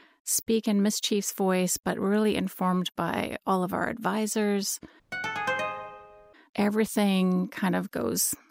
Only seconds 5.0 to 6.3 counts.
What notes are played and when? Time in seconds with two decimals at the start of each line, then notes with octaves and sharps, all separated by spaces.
5.12 F#5
5.24 A4
5.36 G#4
5.47 C5
5.59 D#5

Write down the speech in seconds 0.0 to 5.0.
speak in Miss Chief's voice, but really informed by all of our advisors.